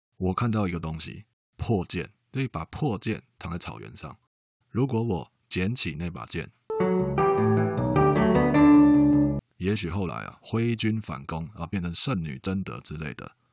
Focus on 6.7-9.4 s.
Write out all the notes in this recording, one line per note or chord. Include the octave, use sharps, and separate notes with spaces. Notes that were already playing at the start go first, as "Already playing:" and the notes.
Already playing: A4
F#3
C#2
E3 G4
A2
E3
B1
D2 G4
F#3 A3
D2 B3
D3 D4
C#2
C#2
C#2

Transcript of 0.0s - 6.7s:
我看到一个东西，破剑，那一把破剑躺在草原上。如果我捡起那把剑，